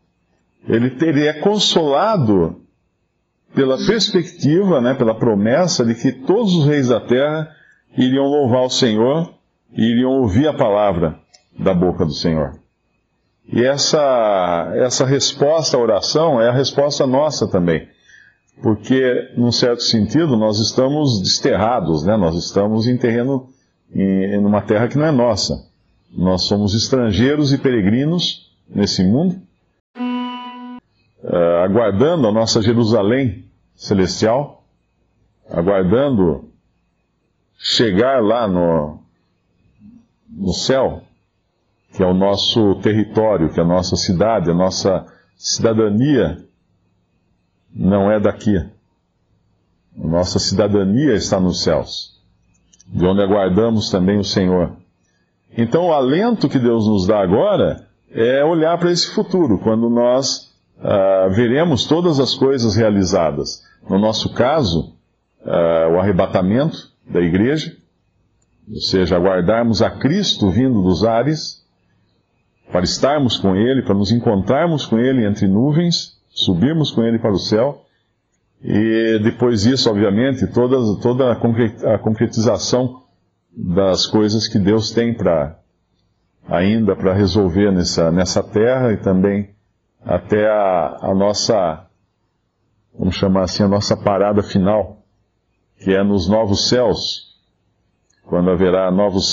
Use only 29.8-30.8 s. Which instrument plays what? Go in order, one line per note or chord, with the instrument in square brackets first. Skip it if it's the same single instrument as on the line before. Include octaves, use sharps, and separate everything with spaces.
[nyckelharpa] B3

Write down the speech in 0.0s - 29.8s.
Ele, ele é consolado pela perspectiva, né, pela promessa de que todos os reis da terra iriam louvar o Senhor e iriam ouvir a palavra da boca do Senhor. E essa, essa resposta à oração é a resposta nossa também. Porque, num certo sentido, nós estamos desterrados, né? nós estamos em terreno, em, em uma terra que não é nossa. Nós somos estrangeiros e peregrinos nesse mundo,